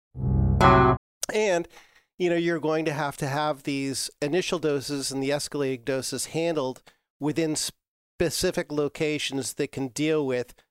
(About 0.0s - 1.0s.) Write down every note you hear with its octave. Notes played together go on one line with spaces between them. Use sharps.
F#1 C2
A2 C3 F#3